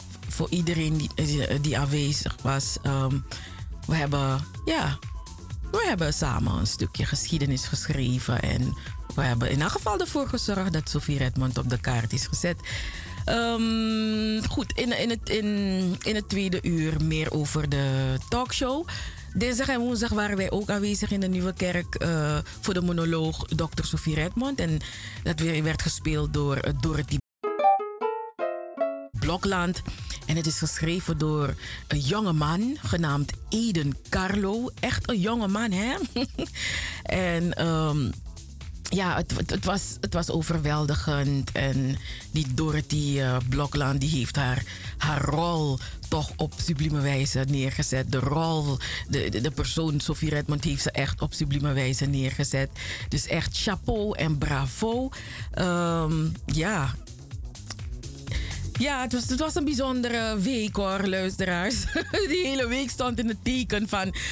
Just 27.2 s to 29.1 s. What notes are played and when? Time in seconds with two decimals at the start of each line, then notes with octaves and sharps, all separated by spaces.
27.43 E4 G#4
27.59 D5 G5
27.79 G#4
28.01 A4 A#4 A5 B5
28.39 F4 C5 D#5 E5
28.77 C#4 E5